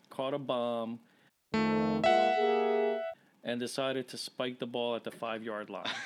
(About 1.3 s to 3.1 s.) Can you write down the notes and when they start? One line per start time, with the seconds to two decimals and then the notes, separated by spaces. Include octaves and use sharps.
1.54 F2 D#3 A3
2.04 G#3 A#3 F4 E5 F#5
2.38 A#3 G4 G#4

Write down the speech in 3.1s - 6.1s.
and decided to spike the ball at the five yard line.